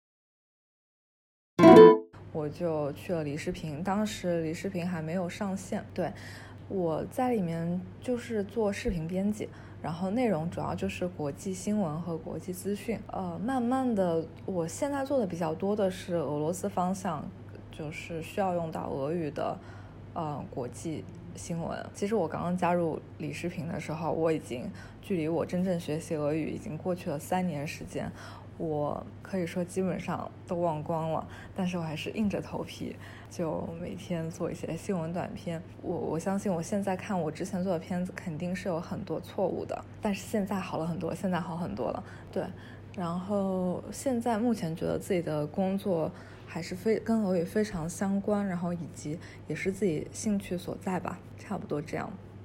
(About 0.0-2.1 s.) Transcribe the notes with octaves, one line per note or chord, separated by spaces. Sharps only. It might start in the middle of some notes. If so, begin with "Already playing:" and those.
F3 B3 E4 F#4 A4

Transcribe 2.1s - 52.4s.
我就去了梨视频，当时梨视频还没有上线，对。我在里面就是做视频编辑，然后内容主要就是国际新闻和国际资讯。呃，慢慢的，我现在做的比较多的是俄罗斯方向，就是需要用到俄语的，呃，国际新闻。其实我刚刚加入李视频的时候，我已经距离我真正学习俄语已经过去了三年时间。我可以说基本上都忘光了，但是我还是硬着头皮，就每天做一些新闻短片。我我相信我现在看我之前做的片子肯定是有很多错误的，但是现在好了很多，现在好很多了。对，然后现在目前觉得自己的工作还是非跟俄语非常相关，然后以及也是自己兴趣所在吧，差不多这样。